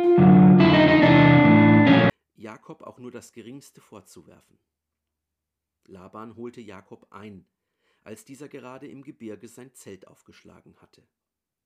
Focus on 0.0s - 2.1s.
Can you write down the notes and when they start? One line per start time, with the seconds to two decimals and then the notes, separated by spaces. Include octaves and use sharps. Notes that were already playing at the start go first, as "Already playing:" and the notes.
Already playing: F4
0.18 F#2 D3 F#3
0.60 F2 D3 F3 E4
0.74 D#4
0.88 D#4
1.02 E2 C3 E3 D4
1.44 A2 E3
1.87 A#2 F3 C#4